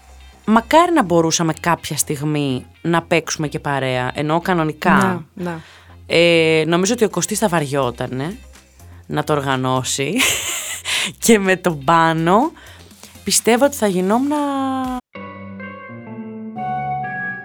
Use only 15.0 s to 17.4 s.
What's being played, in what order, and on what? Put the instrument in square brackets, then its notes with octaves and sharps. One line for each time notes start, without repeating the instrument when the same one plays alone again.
[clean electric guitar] G2 B4 C#5
C5 C#5
A#2
A3
[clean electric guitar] C#2 C#5 [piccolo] F#5
[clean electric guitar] B1 G4 [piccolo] G#6